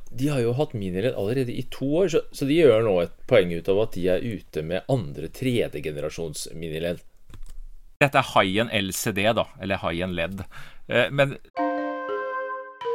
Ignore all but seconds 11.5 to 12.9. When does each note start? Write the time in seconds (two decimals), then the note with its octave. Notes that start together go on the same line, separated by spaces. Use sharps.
11.57 D4 C5 F5
11.78 D5
12.09 G#4
12.81 A#4 B5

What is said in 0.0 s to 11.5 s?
De har jo hatt miniled allerede i to år, så, så de gjør nå et poeng ut av at de er ute med andre tredjegenerasjons miniledd. Dette er high-end LCD, da, eller high-end LED, eh, men